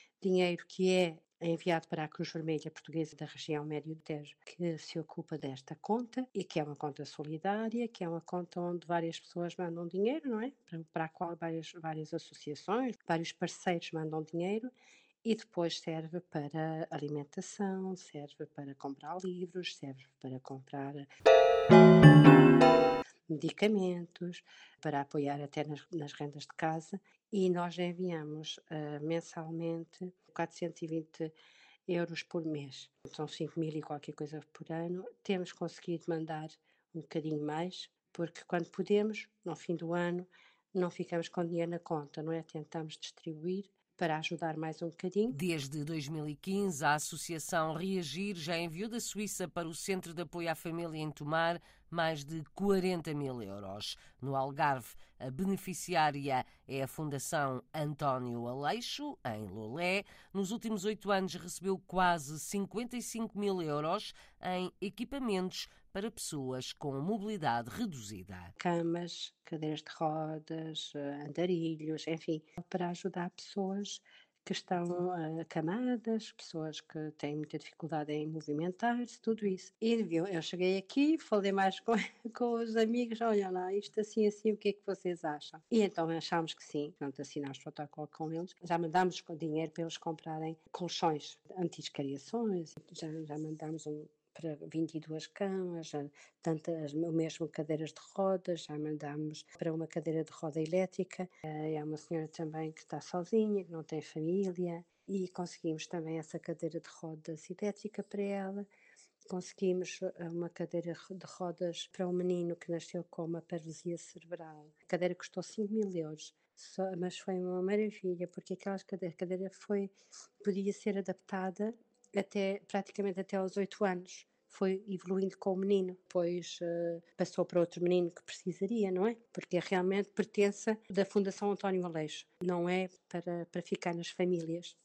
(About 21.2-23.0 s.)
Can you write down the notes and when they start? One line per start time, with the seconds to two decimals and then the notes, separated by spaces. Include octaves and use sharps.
21.26 A4 A#4 C5 E5 F5
21.69 E3 A3 F#4 C#5 E5 G#5
22.02 D3 D#3 D4 A6 F#7
22.24 B3 C#4 D4 F4 G4 E7
22.61 A#4 B4 E5 G5 B5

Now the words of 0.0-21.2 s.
dinheiro que é enviado para a Cruz Vermelha Portuguesa da região Médio Tejo, que se ocupa desta conta e que é uma conta solidária, que é uma conta onde várias pessoas mandam dinheiro, não é? Para, para a qual várias, várias associações, vários parceiros mandam dinheiro e depois serve para alimentação, serve para comprar livros, serve para comprar